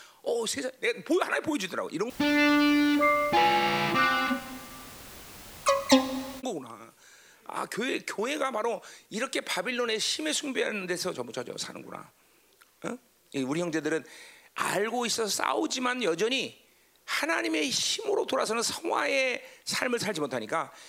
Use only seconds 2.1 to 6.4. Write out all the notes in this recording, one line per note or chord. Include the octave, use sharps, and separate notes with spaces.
D4
D5 D6 C7
F4 B4 G#5
C4 D6 F#6
C#5 B5 C6 D#6
C4 G#5 C6 A#6 B6